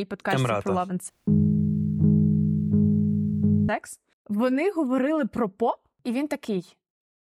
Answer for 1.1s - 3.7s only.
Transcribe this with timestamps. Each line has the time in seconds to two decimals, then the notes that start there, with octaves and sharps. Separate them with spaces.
1.27 F#2 D#3 G#3
1.99 F#2 D#3 G#3
2.72 G2 D#3 G#3
3.43 G2 D#3 G#3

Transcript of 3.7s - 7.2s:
Sex. Вони говорили про поп, і він такий: